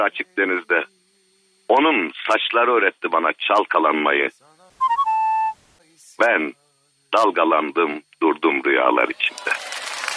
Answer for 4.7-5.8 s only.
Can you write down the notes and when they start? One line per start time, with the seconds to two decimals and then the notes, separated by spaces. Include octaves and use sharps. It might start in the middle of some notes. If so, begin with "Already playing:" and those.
4.81 C6
4.89 A#5
4.97 C#6
5.05 A5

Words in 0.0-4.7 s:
açık denizde. Onun saçları öğretti bana çalkalanmayı.